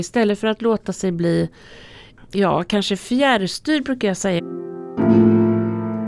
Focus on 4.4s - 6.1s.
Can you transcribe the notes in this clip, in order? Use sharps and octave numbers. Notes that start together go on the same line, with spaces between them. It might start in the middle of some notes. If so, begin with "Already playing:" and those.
Already playing: F3 C4 G4
A2 F3 A#3